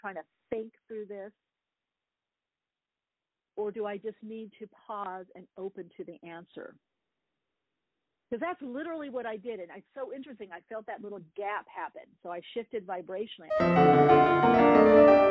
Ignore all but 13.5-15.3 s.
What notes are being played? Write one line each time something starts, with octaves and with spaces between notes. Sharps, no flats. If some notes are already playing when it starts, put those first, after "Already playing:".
Already playing: D#5
F3 E5
D3 F#5
D3
F4 F#5
F4
A#3 F#5
E5
D4 F5
A3 D#5
D5
D4 E5
G4 G5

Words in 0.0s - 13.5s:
trying to think through this? Or do I just need to pause and open to the answer? Because that's literally what I did. And it's so interesting. I felt that little gap happen. So I shifted vibrationally.